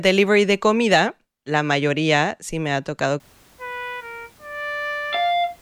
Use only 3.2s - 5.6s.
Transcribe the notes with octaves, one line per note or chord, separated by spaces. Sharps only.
B4
A#4
D5
F5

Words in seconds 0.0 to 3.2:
delivery de comida, la mayoría sí me ha tocado